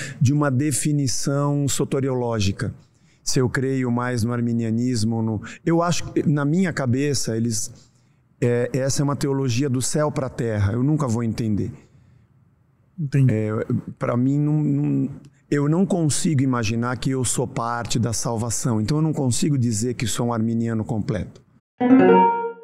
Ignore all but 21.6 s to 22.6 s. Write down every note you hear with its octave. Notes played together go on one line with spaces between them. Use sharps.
B3
C4
F#3
A#4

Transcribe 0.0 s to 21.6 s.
de uma definição soteriológica se eu creio mais no arminianismo. No... Eu acho que, na minha cabeça, eles. É, essa é uma teologia do céu para a terra. Eu nunca vou entender. É, para mim, não, não, eu não consigo imaginar que eu sou parte da salvação. Então, eu não consigo dizer que sou um arminiano completo.